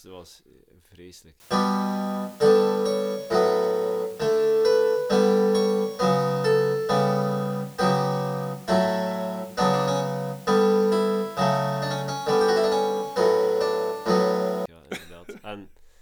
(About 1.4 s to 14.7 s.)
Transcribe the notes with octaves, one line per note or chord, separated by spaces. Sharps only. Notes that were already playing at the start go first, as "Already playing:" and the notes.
B2 G3 B3 G4
D3 G3 B3 A4
C#5
A2 F#3 B3
D3 A3
B4
D3 G3 B3
C#5
C#3 F#3 B3
A4
C#3 G3 B3
C#3 F#3 B3 G4
A2 F#3 A3 E4
C#3 F#3 B3 D4
D4
C#4
D3 G3 B3
E4
C#3 F#3 A3
D4
C#4
C#4
D3 G3 B3
G4
F#4
E4
D4
C#4
A2 F#3 B3
D4
A2 F#3 B3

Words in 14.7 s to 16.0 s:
ja, inderdaad. En